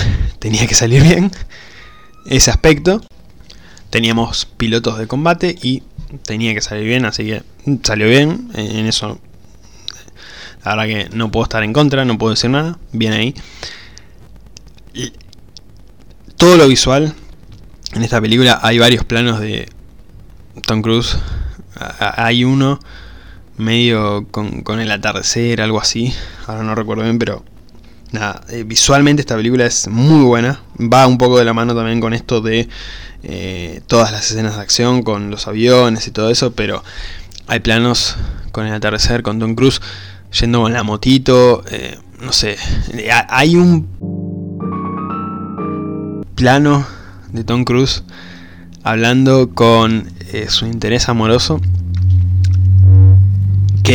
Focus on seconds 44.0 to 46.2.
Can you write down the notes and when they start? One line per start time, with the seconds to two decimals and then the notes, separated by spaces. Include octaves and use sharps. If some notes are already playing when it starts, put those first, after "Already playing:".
Already playing: G2 D3 F3
44.60 F#2 D#3 F#3 A3 D6
44.72 C#6
44.85 C#6
44.97 D#6
45.10 E6
45.58 F#2 D#3 G#3 D6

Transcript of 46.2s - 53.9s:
plano de Tom Cruise hablando con su interés amoroso que